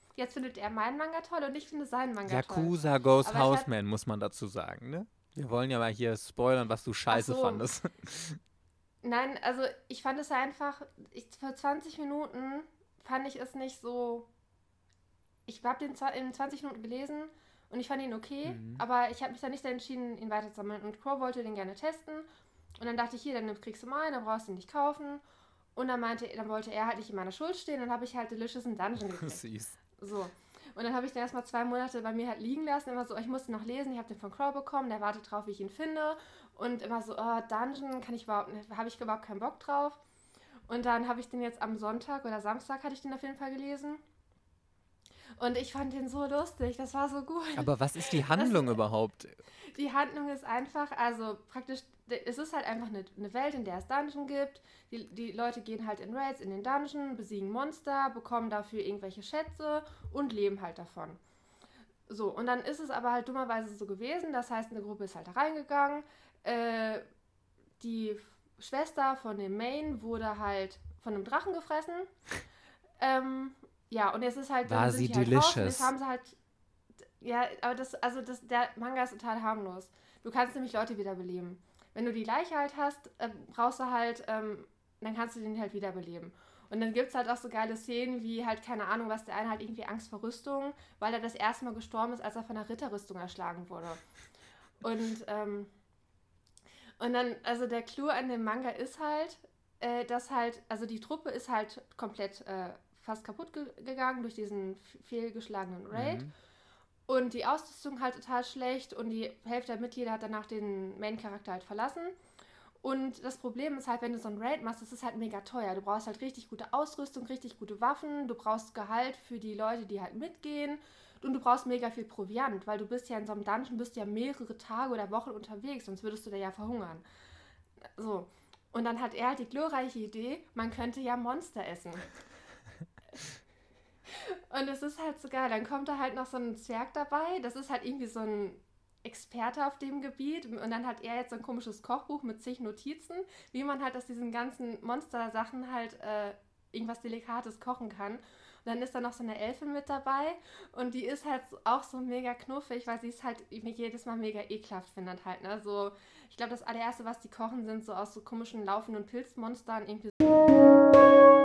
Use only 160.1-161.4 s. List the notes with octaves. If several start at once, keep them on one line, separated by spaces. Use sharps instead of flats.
D#4
C#4
C#5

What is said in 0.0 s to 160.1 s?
Jetzt findet er meinen Manga toll und ich finde seinen Manga Yakuza toll. Yakuza Goes Houseman, muss man dazu sagen, ne? Wir wollen ja mal hier spoilern, was du scheiße so. fandest. Nein, also ich fand es einfach, ich, für 20 Minuten fand ich es nicht so ich habe den in 20 Minuten gelesen und ich fand ihn okay, mhm. aber ich habe mich dann nicht entschieden, ihn weiterzusammeln. Und Crow wollte den gerne testen. Und dann dachte ich, hier, dann kriegst du mal, dann brauchst du ihn nicht kaufen. Und dann meinte, dann wollte er halt nicht in meiner Schuld stehen, dann habe ich halt Delicious in Dungeon gekriegt. Süß. So. Und dann habe ich den erstmal zwei Monate bei mir halt liegen lassen. Immer so, ich musste noch lesen, ich habe den von Crow bekommen, der wartet drauf, wie ich ihn finde. Und immer so, oh, Dungeon, kann ich überhaupt, habe ich überhaupt keinen Bock drauf. Und dann habe ich den jetzt am Sonntag oder Samstag hatte ich den auf jeden Fall gelesen. Und ich fand den so lustig, das war so gut. Aber was ist die Handlung das, überhaupt? Die Handlung ist einfach, also praktisch, es ist halt einfach eine, eine Welt, in der es Dungeon gibt. Die, die Leute gehen halt in Raids in den Dungeon, besiegen Monster, bekommen dafür irgendwelche Schätze und leben halt davon. So, und dann ist es aber halt dummerweise so gewesen, das heißt, eine Gruppe ist halt da reingegangen, äh, die Schwester von dem Main wurde halt von einem Drachen gefressen. Ähm, ja, und es ist halt, War sie halt delicious. Halt jetzt haben sie halt, ja, aber das, also das, der Manga ist total harmlos. Du kannst nämlich Leute wiederbeleben. Wenn du die Leiche halt hast, äh, brauchst du halt, ähm, dann kannst du den halt wiederbeleben. Und dann gibt es halt auch so geile Szenen wie halt, keine Ahnung, was der eine halt irgendwie Angst vor Rüstung, weil er das erste Mal gestorben ist, als er von einer Ritterrüstung erschlagen wurde. Und, ähm, und dann, also der Clou an dem Manga ist halt, äh, dass halt, also die Truppe ist halt komplett äh, fast kaputt ge gegangen durch diesen fehlgeschlagenen Raid. Mhm. Und die Ausrüstung halt total schlecht und die Hälfte der Mitglieder hat danach den Main-Charakter halt verlassen. Und das Problem ist halt, wenn du so ein Raid machst, das ist halt mega teuer. Du brauchst halt richtig gute Ausrüstung, richtig gute Waffen, du brauchst Gehalt für die Leute, die halt mitgehen und du brauchst mega viel Proviant, weil du bist ja in so einem Dungeon, bist ja mehrere Tage oder Wochen unterwegs, sonst würdest du da ja verhungern. So. Und dann hat er halt die glorreiche Idee, man könnte ja Monster essen. Und es ist halt so geil. Dann kommt da halt noch so ein Zwerg dabei. Das ist halt irgendwie so ein Experte auf dem Gebiet. Und dann hat er jetzt so ein komisches Kochbuch mit zig Notizen, wie man halt aus diesen ganzen Monster-Sachen halt äh, irgendwas Delikates kochen kann. Und dann ist da noch so eine Elfe mit dabei. Und die ist halt auch so mega knuffig, weil sie es halt jedes Mal mega ekelhaft findet halt. Ne? Ich glaube, das allererste, was die kochen, sind so aus so komischen laufenden Pilzmonstern irgendwie